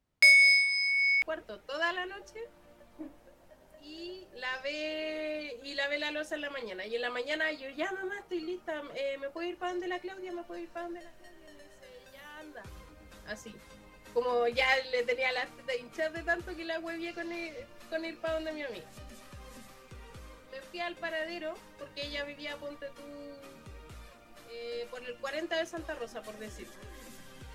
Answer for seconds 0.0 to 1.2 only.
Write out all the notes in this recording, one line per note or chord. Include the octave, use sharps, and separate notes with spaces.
C#7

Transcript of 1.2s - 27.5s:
cuarto toda la noche y lavé y lavé la losa en la mañana. Y en la mañana yo, ya mamá, estoy lista, eh, ¿me puedo ir para donde la Claudia? ¿Me puedo ir para donde la Claudia? Y me dice, ya anda. Así. Como ya le tenía las tetas hinchadas de tanto que la huevié con ir, con ir para donde mi amiga. Me fui al paradero porque ella vivía, ponte tú, eh, por el 40 de Santa Rosa, por decir.